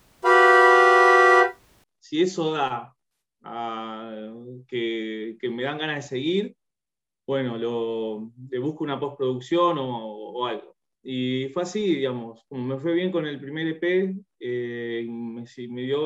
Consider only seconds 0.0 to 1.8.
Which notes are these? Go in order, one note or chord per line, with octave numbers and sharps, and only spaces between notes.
F#4 G4 B4 F5 B5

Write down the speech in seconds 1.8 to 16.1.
Si eso da que, me dan ganas de seguir, bueno, lo, le busco una postproducción o algo. Y fue así, digamos, como me fue bien con el primer EP, eh, me, dio